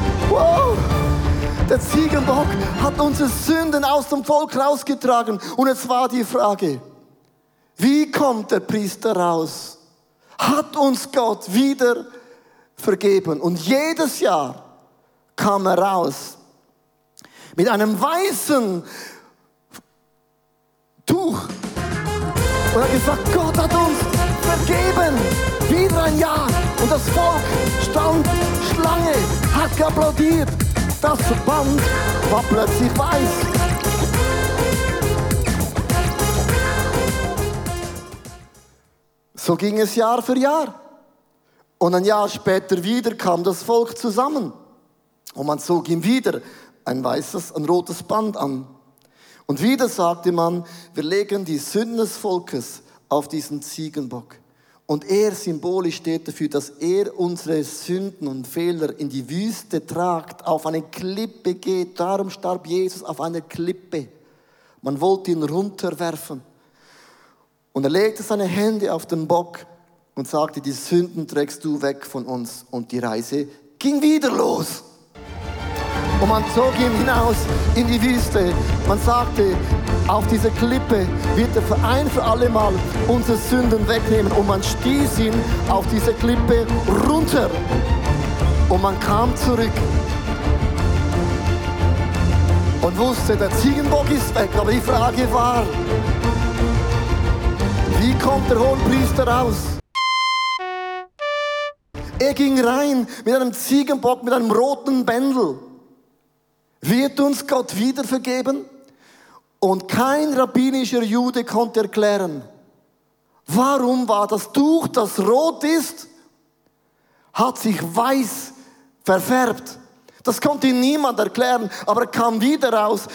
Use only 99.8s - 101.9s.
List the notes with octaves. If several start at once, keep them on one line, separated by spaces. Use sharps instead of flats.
C6
F#4
D5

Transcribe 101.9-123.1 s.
Er ging rein mit einem Ziegenbock, mit einem roten Bändel. Wird uns Gott wieder vergeben? Und kein rabbinischer Jude konnte erklären, warum war das Tuch, das rot ist, hat sich weiß verfärbt. Das konnte niemand erklären, aber er kam wieder raus.